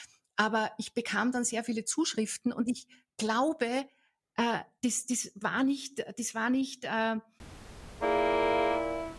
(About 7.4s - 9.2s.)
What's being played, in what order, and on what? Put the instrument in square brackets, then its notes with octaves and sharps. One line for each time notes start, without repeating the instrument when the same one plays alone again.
[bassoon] A#2 [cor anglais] A#3 [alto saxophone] E4 [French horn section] G#4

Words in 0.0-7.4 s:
aber ich bekam dann sehr viele Zuschriften und ich glaube, äh, das, das war nicht, das war nicht äh,